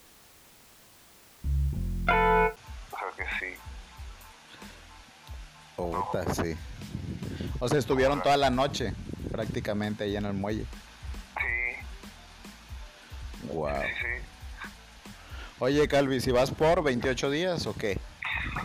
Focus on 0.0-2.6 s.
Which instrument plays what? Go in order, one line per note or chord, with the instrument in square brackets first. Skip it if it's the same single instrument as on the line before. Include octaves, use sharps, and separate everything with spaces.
[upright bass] C#2
F1 F3
[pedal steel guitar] A4 B4 F5